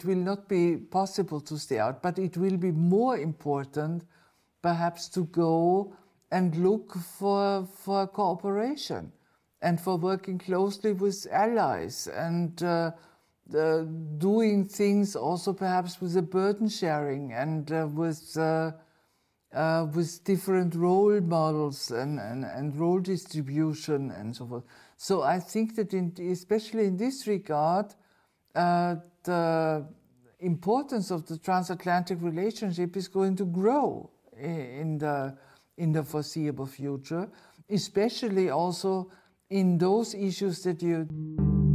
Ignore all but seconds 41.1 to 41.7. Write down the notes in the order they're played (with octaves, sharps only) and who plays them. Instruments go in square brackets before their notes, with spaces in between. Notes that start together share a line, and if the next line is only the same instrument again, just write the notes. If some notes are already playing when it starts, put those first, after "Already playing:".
Already playing: [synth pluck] D#3
D2 D3 G3